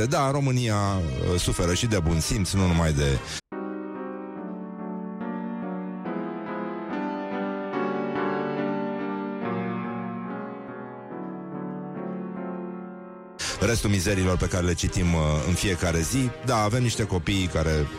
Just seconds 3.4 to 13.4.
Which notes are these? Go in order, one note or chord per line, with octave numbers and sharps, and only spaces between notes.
G3 C4 D#4 F#4
G3 C4 D#4 F#4
F#3 A3 D4
F#3 A3 D4
F#3 A#3 D4
F#3 A#3 D4
F3 G#3 B3 E4
F3 G#3 B3 E4
G3 B3 D4
G3 B3 D4
D3 G3 A#3 C#4 F#4
D3 G3 A#3 C#4 F#4
G3 A#3 D4
G3 A#3 D4
A#2 F#3 A#3
A#2 F#3 A#3
B2 G#3 C#4
B2 G#3 C#4
D3 F#3 B3 E4
D3 F#3 B3 E4
F#3 A3 C4 F4
F#3 A3 C4 F4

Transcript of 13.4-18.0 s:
restul mizerilor pe care le citim uh, în fiecare zi. Da, avem niște copii care...